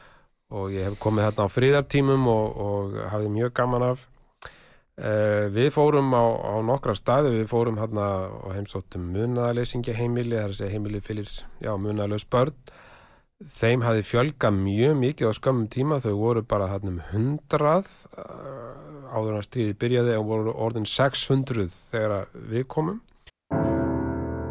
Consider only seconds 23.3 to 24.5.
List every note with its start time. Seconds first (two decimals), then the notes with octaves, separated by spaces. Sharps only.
23.51 E1 D2 C3 G3 E4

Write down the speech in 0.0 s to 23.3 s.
Og ég hef komið þarna á fríðartímum og, og hafði mjög gaman af við fórum á, á nokkra staði, við fórum þarna og heimsóttum munaðaleysingja heimili, það er að segja heimili fyrir, já, munaðalaus börn. Þeim hafði fjölga mjög mikið á skömmum tíma, þau voru bara hann um hundrað uh, áður en að stríði byrjaði og voru orðin 600 þegar við komum.